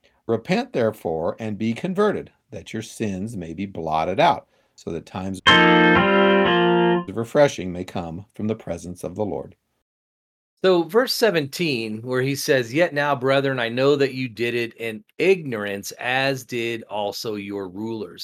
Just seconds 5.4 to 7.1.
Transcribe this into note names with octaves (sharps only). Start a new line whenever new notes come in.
F3 A#3 D#4 A4 C5
G3 C4 F4
F3 A#3 F4